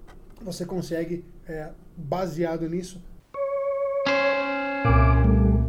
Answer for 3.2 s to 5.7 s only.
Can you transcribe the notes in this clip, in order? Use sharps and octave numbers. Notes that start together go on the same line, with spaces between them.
C#5
C#4 C5
C2 A#2 D6
G3 A3